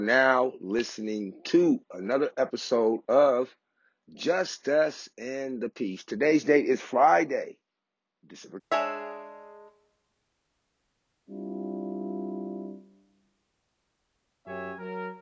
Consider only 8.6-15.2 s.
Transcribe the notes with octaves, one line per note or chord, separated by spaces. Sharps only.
G#3 D4 G#4 C#5 E5
G3 C4 D4 E4 F4
F#2 C#4 G4 C#5 E5 G#5
F#3 A#4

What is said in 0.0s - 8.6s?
now listening to another episode of Justice and the Peace. Today's date is Friday, December